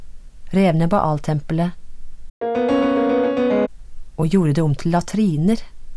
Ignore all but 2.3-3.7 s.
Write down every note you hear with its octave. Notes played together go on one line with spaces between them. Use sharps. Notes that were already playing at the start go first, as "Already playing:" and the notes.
A#3
B3
C#4
B3
A#3
B3
C#4
B3
G#3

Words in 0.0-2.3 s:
rev ned Baal-tempelet